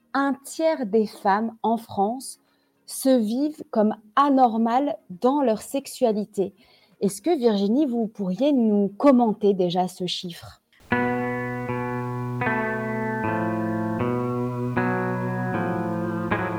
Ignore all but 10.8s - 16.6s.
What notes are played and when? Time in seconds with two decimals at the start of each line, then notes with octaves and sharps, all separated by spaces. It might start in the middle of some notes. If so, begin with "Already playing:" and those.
10.92 B2 B3
11.69 B2
12.41 B3
12.46 B2 A3
13.24 A2 F3
14.00 B2
14.77 B2 F#3
15.54 A2 F3
16.31 A2 F3 G#3
16.39 F#3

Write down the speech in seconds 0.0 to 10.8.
Un tiers des femmes en France se vivent comme anormales dans leur sexualité. Est-ce que Virginie, vous pourriez nous commenter déjà ce chiffre?